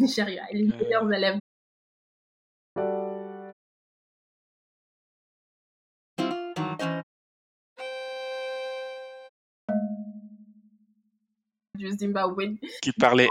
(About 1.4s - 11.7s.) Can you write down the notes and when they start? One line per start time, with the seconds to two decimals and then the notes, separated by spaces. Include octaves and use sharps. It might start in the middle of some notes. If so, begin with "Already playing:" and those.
2.76 G3 F#4 A4 D5 F#5
6.18 G3 C4 E4 F4
6.31 F4
6.56 G2 D#3 E3 F#3
6.79 E3 A3 C#4 C5 D#5
7.77 C5 G5
9.69 G#3 A3 D#5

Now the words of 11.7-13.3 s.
du Zimbabwe. Qui parlaient